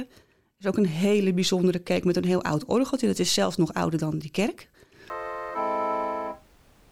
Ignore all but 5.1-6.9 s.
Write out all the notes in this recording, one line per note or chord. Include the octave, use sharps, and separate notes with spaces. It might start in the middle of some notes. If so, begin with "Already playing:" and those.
Already playing: F4 A4 C5 D#5
G#3 C4 E4 A4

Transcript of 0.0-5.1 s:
Dat is ook een hele bijzondere kerk met een heel oud orgeltje. Dat is zelfs nog ouder dan die kerk.